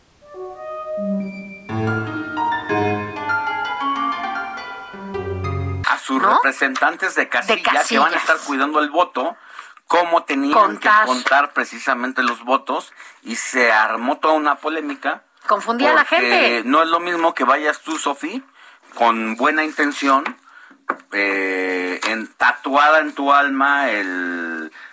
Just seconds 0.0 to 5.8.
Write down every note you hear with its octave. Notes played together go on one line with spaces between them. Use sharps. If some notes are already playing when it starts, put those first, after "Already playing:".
D5
F#4
D#5
G3
D7
A2
F6
D#4
A#5
A6
G#2
D4
F6
G#4
B4
C#4
A#3
F4
G4
F6
B4
G3
F#2 G4
C#3 D#6 C7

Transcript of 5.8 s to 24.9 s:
A sus representantes de casilla, que van a estar cuidando el voto cómo tenían que contar precisamente los votos y se armó toda una polémica. Confundía a la gente. No es lo mismo que vayas tú, Sofía, con buena intención, eh, en, tatuada en tu alma el